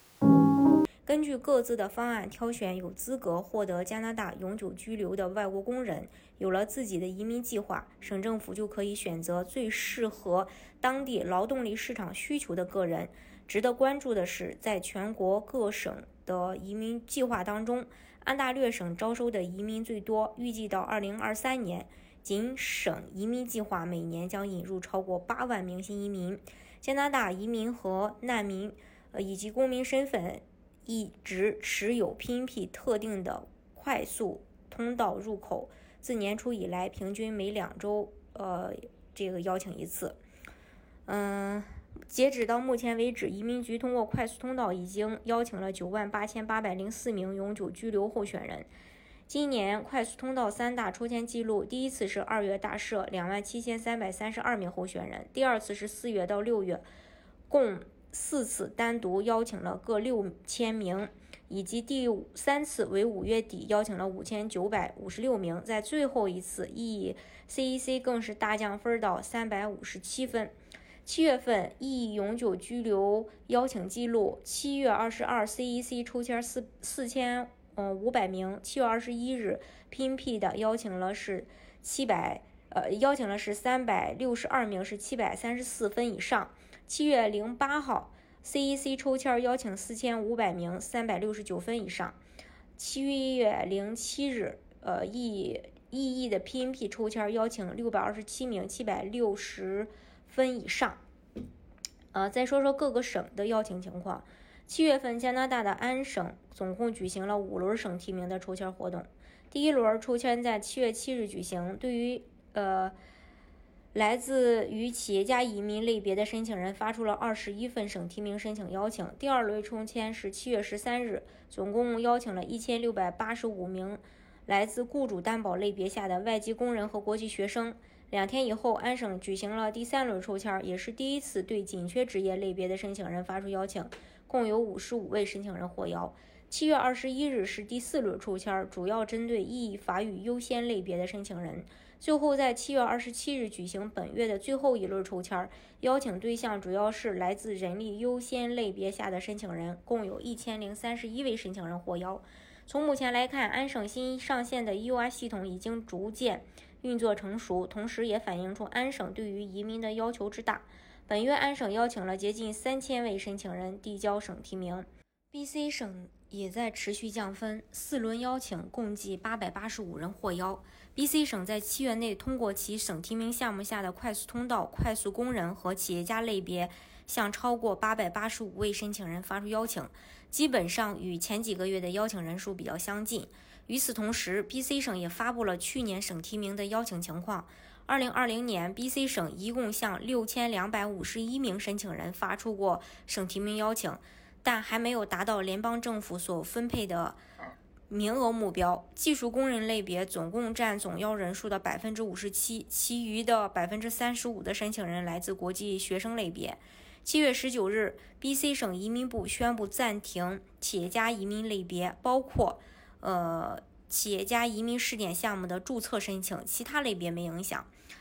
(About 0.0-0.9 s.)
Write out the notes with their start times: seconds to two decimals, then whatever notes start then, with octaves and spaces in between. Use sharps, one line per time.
0.21 G#2 E3 G3 C#4
0.58 C#4
0.65 G3 D#4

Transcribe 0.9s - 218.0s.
根据各自的方案挑选有资格获得加拿大永久居留的外国工人，有了自己的移民计划，省政府就可以选择最适合当地劳动力市场需求的个人。值得关注的是，在全国各省的移民计划当中，安大略省招收的移民最多，预计到2023年。仅省移民计划每年将引入超过八万名新移民。加拿大移民和难民，呃以及公民身份 一直持有 PNP 特定的快速通道入口。自年初以来，平均每两周，呃，这个邀请一次。嗯，截止到目前为止，移民局通过快速通道已经邀请了九万八千八百零四名永久居留候选人。今年快速通道三大抽签记录：第一次是二月大赦，两万七千三百三十二名候选人；第二次是四月到六月，共四次单独邀请了各六千名；以及第三次为五月底邀请了五千九百五十六名。在最后一次，E.C.E.C 更是大降分到三百五十七分。七月份 E 永久居留邀请记录：七月二十二，C.E.C 抽签四四千。嗯，五百名。七月二十一日，PNP 的邀请了是 七百，呃，邀请了是三百六十二名，是七百三十四分以上。七月零八号，CEC 抽签邀请四千五百名，三百六十九分以上。七月零七日，呃，E.E.E 的 PNP 抽签邀请六百二十七名，七百六十 分以上。呃，再说说各个省的邀请情况。七月份，加拿大的安省总共举行了五轮省提名的抽签活动。第一轮抽签在七月七日举行，对于呃来自于企业家移民类别的申请人发出了二十一份省提名申请邀请。第二轮抽签是七月十三日，总共邀请了一千六百八十五名来自雇主担保类别下的外籍工人和国际学生。两天以后，安省举行了第三轮抽签，也是第一次对紧缺职业类别的申请人发出邀请，共有五十五位申请人获邀。七月二十一日是第四轮抽签，主要针对意法语优先类别的申请人。最后在七月二十七日举行本月的最后一轮抽签，邀请对象主要是来自人力优先类别下的申请人，共有一千零三十一位申请人获邀。从目前来看，安省新上线的 EUI 系统已经逐渐 运作成熟，同时也反映出安省对于移民的要求之大。本月，安省邀请了接近三千位申请人递交省提名。BC 省。也在持续降分，四轮邀请共计八百八十五人获邀。BC 省在七月内通过其省提名项目下的快速通道、快速工人和企业家类别，向超过八百八十五位申请人发出邀请，基本上与前几个月的邀请人数比较相近。与此同时，BC 省也发布了去年省提名的邀请情况。二零二零年，BC 省一共向六千两百五十一名申请人发出过省提名邀请。但还没有达到联邦政府所分配的名额目标。技术工人类别总共占总邀人数的百分之五十七，其余的百分之三十五的申请人来自国际学生类别。七月十九日，BC 省移民部宣布暂停企业家移民类别，包括 呃企业家移民试点项目的注册申请，其他类别没影响。